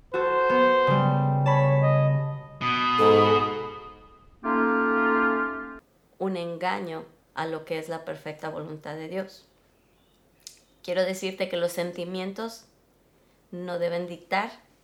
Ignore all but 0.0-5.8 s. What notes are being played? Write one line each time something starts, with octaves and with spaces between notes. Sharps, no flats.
F#4 A4 C5
B3
C#3 G3
C#5 A5 B5
D#5
B2 D#6
G#2 A4
A3 A#3 C#4 D#4 F4 G4